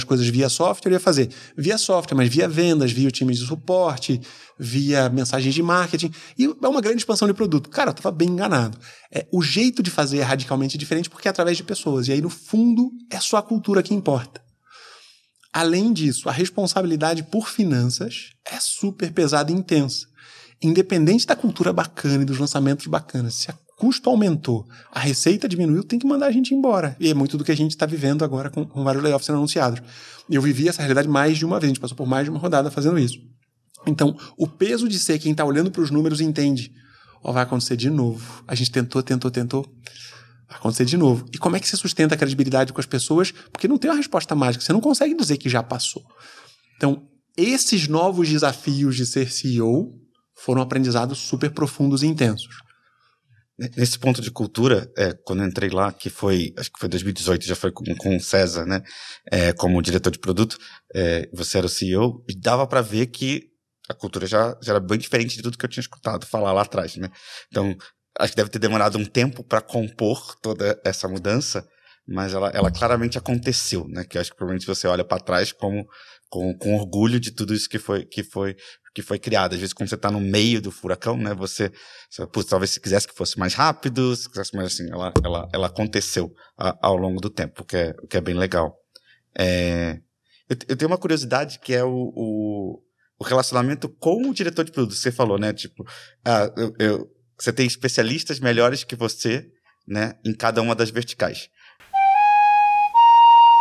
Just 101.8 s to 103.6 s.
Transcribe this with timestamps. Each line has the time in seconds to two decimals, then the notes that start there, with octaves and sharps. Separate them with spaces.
101.94 G5
102.15 G#5
102.94 A#5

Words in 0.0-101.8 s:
coisas via software, eu ia fazer via software, mas via vendas, via o time de suporte, via mensagens de marketing. E é uma grande expansão de produto. Cara, eu estava bem enganado. É, o jeito de fazer é radicalmente diferente porque é através de pessoas. E aí, no fundo, é só a cultura que importa. Além disso, a responsabilidade por finanças é super pesada e intensa. Independente da cultura bacana e dos lançamentos bacanas, se o custo aumentou, a receita diminuiu, tem que mandar a gente embora. E é muito do que a gente está vivendo agora com, com, vários layoffs sendo anunciados. Eu vivi essa realidade mais de uma vez, a gente passou por mais de uma rodada fazendo isso. Então, o peso de ser quem está olhando para os números entende. Ó, vai acontecer de novo. A gente tentou, tentou, tentou acontecer de novo. E como é que você sustenta a credibilidade com as pessoas? Porque não tem uma resposta mágica, você não consegue dizer que já passou. Então, esses novos desafios de ser CEO foram aprendizados super profundos e intensos. Nesse ponto de cultura, é, quando eu entrei lá, que foi, acho que foi 2018, já foi com, com o César, né, é, como diretor de produto, é, você era o CEO, e dava para ver que a cultura já, já era bem diferente de tudo que eu tinha escutado falar lá atrás, né? Então, acho que deve ter demorado um tempo para compor toda essa mudança, mas ela, ela claramente aconteceu, né? Que acho que provavelmente você olha para trás como com, com orgulho de tudo isso que foi que foi que foi criado. Às vezes, quando você está no meio do furacão, né? Você, você putz, talvez se quisesse que fosse mais rápido, se quisesse mais assim, ela, ela, ela aconteceu a, ao longo do tempo, que é, que é bem legal. É, eu, eu, tenho uma curiosidade que é o, o, o, relacionamento com o diretor de produto. Você falou, né? Tipo, ah, eu, eu, você tem especialistas melhores que você, né? Em cada uma das verticais